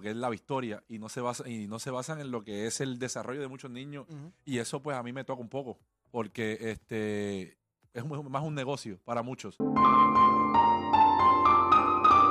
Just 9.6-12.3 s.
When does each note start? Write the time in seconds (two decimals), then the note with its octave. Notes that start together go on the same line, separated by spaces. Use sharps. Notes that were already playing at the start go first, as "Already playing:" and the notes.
Already playing: D3 A3 C4
9.76 C6
9.84 D6
9.92 C6
10.15 C6
10.54 A#5
10.93 A5
11.19 C6
11.45 D6
11.72 D#6
12.04 D#6
12.11 D6